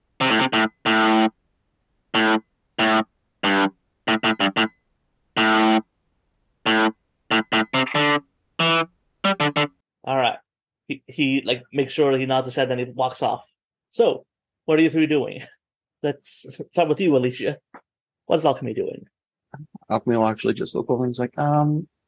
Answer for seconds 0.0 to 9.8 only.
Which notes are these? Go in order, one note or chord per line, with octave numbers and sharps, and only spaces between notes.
C3
A2
C3
A2
A2
A2
A2
G2
A2
A2
G2
A2
A2
A2
A2
A2
C3
D3
E3
G3
D3
D3